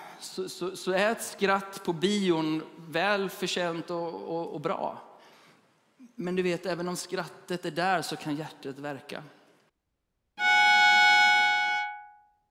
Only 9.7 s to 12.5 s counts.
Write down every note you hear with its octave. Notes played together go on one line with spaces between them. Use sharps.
F#5 G#5